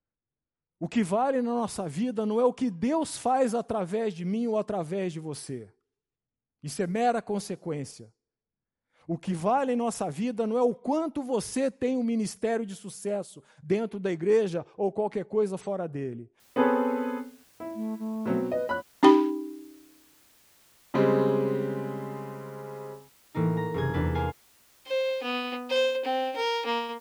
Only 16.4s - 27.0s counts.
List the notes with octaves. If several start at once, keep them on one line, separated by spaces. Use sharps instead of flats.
B3 C4 G#4 A4 B4 C#5
E4
A3
A3
B2 F#3 C4
B4 D#5
C#5 B5 F#6
C#4 D#4 G4 G5 B5
C#3 G3 G#3 C4
A2 E3 A#3 D#4
A#5
F#1 C3 G#4 G#6
E2 D4 B4
A#3 C5 F5 G#5
C5
B3
C5
C4
A#4
A#3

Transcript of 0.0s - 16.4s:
O que vale na nossa vida não é o que Deus faz através de mim ou através de você. Isso é mera consequência. O que vale em nossa vida não é o quanto você tem um ministério de sucesso dentro da igreja ou qualquer coisa fora dele.